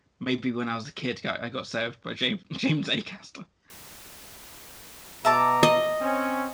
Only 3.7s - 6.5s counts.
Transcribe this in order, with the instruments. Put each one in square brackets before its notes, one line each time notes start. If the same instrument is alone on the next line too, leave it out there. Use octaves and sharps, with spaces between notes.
[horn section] B2 A#5 [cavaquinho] E5 A5 D6
[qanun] D#5
[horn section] C4 C#4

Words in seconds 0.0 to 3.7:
maybe when I was a kid I I got served by James James Acaster.